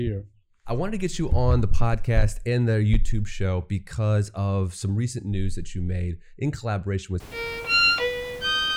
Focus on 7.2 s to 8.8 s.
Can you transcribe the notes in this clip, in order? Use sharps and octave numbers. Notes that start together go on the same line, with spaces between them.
A#4
F6
B4
D#6 G6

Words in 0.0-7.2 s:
here. I wanted to get you on the podcast and the YouTube show because of some recent news that you made in collaboration with